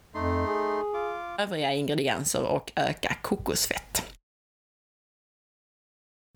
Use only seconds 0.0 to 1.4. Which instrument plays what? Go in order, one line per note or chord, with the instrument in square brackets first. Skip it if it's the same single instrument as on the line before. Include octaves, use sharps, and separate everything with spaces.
[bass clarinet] F2 [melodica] A3 D#4 C6
[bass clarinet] G#4
[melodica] F4 D6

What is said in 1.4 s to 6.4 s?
övriga ingredienser och öka kokosfett.